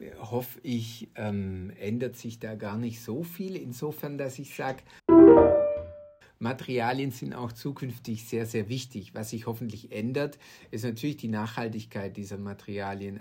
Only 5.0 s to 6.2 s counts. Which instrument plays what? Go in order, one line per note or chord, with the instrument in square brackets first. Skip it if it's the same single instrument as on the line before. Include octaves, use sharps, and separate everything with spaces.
[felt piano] E4
G4
A#4
D5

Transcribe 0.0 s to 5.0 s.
hoffe ich, ähm, ändert sich da gar nicht so viel. Insofern, dass ich sage,